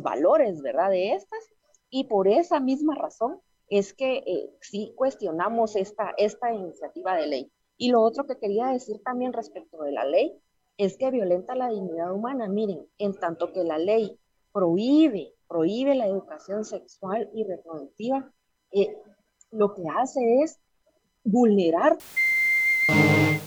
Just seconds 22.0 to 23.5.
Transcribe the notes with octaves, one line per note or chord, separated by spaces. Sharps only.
C7
G#2 D3 D#3